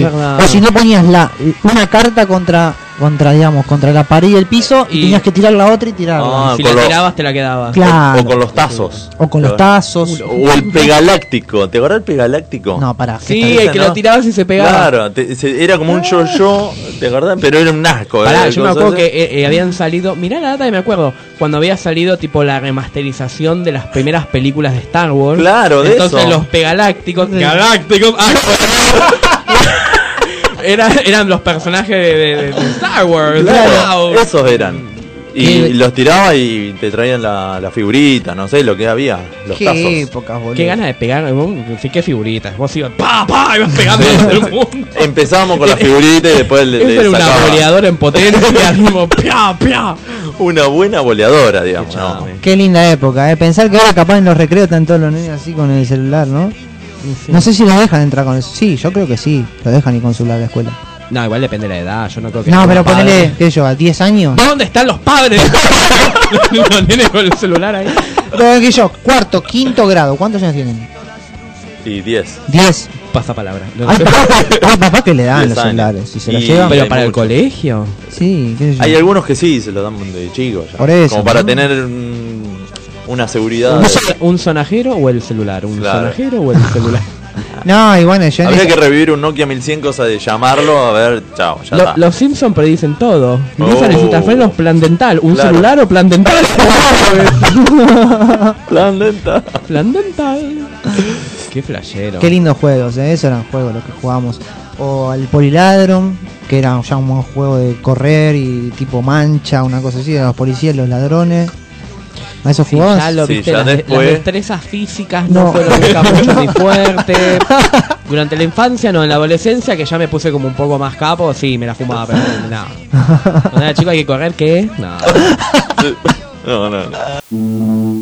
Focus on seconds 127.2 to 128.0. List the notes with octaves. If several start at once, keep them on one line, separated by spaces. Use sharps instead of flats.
A2
A2